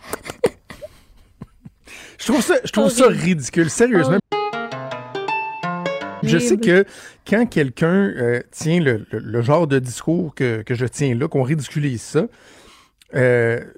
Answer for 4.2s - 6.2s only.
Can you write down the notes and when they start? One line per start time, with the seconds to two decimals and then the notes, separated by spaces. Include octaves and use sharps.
4.32 G#4
4.53 A#3
4.72 C3
4.91 B2
5.15 G4
5.28 A5
5.63 F3
5.86 C#5
6.01 G2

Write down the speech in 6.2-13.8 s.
Je sais que quand quelqu'un euh, tient le, le- le genre de discours que, que je tiens là, qu'on ridiculise ça, euh,